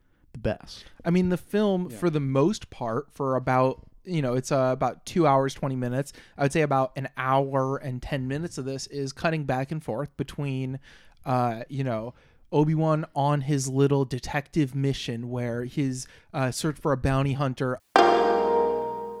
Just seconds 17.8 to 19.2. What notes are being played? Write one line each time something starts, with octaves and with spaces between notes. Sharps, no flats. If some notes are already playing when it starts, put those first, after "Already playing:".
B1 G#3 F4 G4 A#4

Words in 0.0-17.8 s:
the best I mean, the film, for the most part, for about you know, it's uh, about two hours twenty minutes. I would say about an hour and ten minutes of this is cutting back and forth between, uh, you know. Obi Wan on his little detective mission, where his uh, search for a bounty hunter